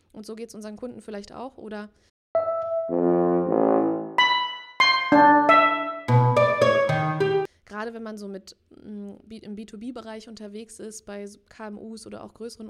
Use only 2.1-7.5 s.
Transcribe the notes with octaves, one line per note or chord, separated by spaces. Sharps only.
E5
F2
A1
B5
C6
D4
E5
B2
D5
C#5
D#3
G4